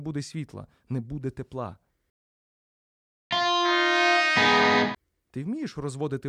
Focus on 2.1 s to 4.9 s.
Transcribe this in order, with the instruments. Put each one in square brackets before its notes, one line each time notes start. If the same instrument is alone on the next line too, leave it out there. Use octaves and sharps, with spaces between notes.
[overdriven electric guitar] F4
[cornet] D#4
[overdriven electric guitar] G#3 B3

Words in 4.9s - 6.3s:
Ти вмієш розводити